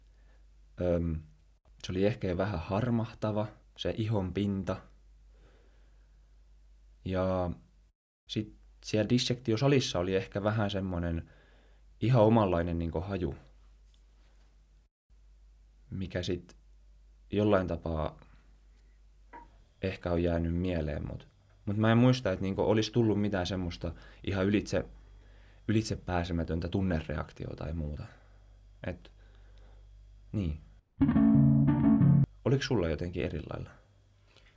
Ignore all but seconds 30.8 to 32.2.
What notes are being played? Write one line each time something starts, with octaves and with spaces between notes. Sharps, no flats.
D2 C#4
A#3
A3 C#4
C#3
D2 A#3 D4
A3 C#4
C#3 F3 A3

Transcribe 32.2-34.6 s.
Oliko sulla jotenkin eri lailla?